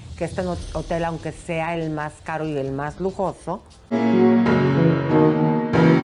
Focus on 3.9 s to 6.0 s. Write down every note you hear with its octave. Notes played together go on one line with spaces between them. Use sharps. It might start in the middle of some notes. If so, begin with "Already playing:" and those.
Already playing: A#2 A#3 C#4 E4 G#4
F#3
F#2 C#3 G#3
E3
B2 D#3 F#3 A#3
C#2 C#3 E3 F#3 A#3